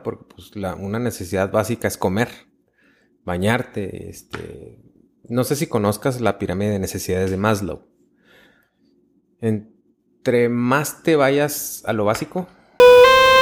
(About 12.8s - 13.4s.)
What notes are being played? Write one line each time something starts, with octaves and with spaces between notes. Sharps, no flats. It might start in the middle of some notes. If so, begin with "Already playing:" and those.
Already playing: B4
C5